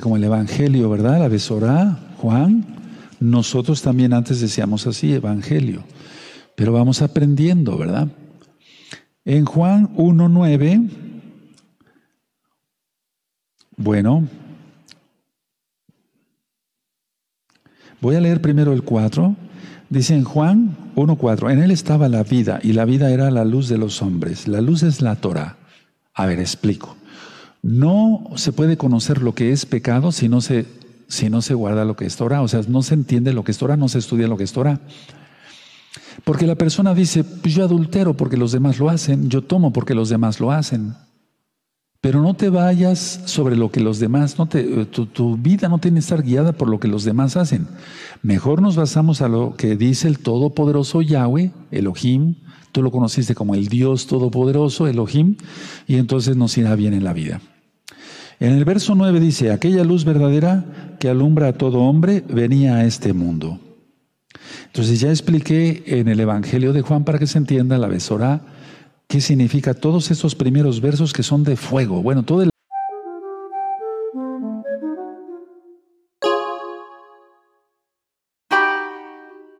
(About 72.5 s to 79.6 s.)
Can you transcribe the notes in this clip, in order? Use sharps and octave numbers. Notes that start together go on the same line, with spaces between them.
G5
G#4
F4
G4
G5
A4
C4
A3
C#5
D#4
F#4
F4
F4 G#4 C#5
D#4 F#4 G4 B5